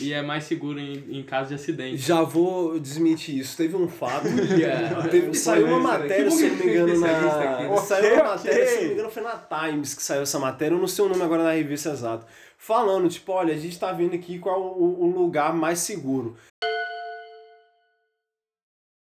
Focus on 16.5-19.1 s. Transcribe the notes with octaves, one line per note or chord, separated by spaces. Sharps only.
A4 F5 F#6 G7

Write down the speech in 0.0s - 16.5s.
E, e é mais seguro em, em caso de acidente. Já vou desmentir isso. Teve um fato. Yeah. Teve- saiu uma matéria, se não me engano, na. né? Saiu uma matéria, se não me engano, foi na Times que saiu essa matéria. Eu não sei o nome agora na revista exato. Falando, tipo, olha, a gente tá vendo aqui qual o, o lugar mais seguro.